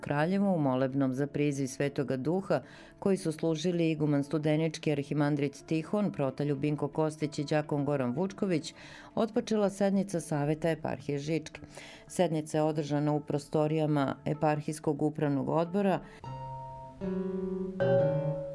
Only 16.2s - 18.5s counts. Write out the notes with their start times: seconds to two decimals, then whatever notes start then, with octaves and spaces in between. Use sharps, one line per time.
16.24 C3 A#5
17.01 F#3 G3
17.80 B2 F3 G4 C#5
17.98 D3 D#3 D4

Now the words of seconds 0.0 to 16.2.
Kraljevu u molebnom za priziv Svetoga Duha koji su služili iguman studenički arhimandrit Tihon, prota Ljubinko Kostić i Đakon Goran Vučković, otpočela sednica Saveta eparhije Žičke. Sednica je održana u prostorijama eparhijskog upravnog odbora